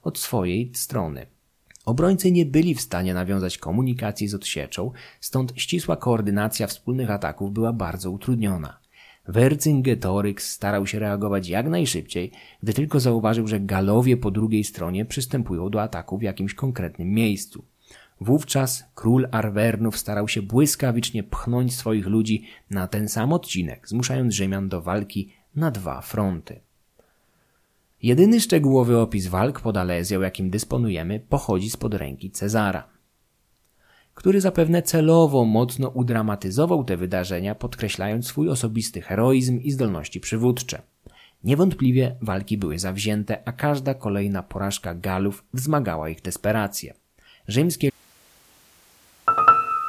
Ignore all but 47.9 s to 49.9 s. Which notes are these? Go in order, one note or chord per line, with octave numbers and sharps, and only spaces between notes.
E6
D#6
E6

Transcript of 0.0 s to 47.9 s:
od swojej strony. Obrońcy nie byli w stanie nawiązać komunikacji z odsieczą, stąd ścisła koordynacja wspólnych ataków była bardzo utrudniona. Vercingetorix starał się reagować jak najszybciej, gdy tylko zauważył, że Galowie po drugiej stronie przystępują do ataku w jakimś konkretnym miejscu. Wówczas król Arwernów starał się błyskawicznie pchnąć swoich ludzi na ten sam odcinek, zmuszając Rzymian do walki na dwa fronty. Jedyny szczegółowy opis walk pod Alezją, jakim dysponujemy, pochodzi spod ręki Cezara, który zapewne celowo mocno udramatyzował te wydarzenia, podkreślając swój osobisty heroizm i zdolności przywódcze. Niewątpliwie walki były zawzięte, a każda kolejna porażka Galów wzmagała ich desperację. Rzymskie